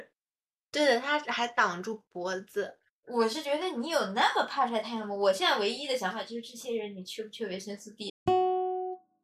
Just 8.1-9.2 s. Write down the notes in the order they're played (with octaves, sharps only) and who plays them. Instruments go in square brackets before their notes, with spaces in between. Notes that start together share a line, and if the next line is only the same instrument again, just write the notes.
[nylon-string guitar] F#4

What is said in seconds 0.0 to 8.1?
对的，它还挡住脖子。我是觉得你有那么怕晒太阳吗？我现在唯一的想法就是，这些人你缺不缺维生素 D？